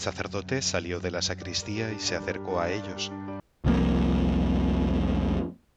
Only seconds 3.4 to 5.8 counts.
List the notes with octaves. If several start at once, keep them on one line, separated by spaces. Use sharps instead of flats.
F1 C2 F2 A#3